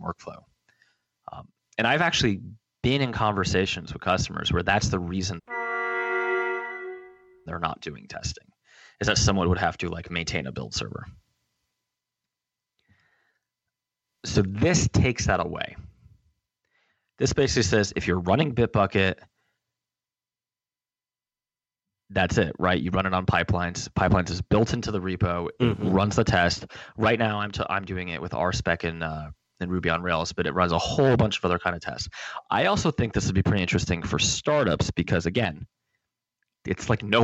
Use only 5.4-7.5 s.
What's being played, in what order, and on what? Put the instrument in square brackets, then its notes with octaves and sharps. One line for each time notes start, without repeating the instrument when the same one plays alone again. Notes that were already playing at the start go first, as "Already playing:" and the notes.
[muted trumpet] A#3 [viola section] F#4 [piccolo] B6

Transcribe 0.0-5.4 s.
workflow." Um, and I've actually been in conversations with customers where that's the reason